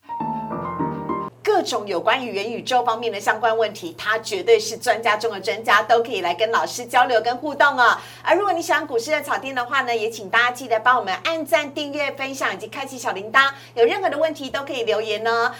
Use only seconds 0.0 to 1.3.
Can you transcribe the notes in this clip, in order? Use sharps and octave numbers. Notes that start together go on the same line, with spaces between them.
A#5
D#2 D#3 A3 A5
F1 F2 D#3 D6
C6
D#2 D#3 G3 A#5
D#3 G3 C6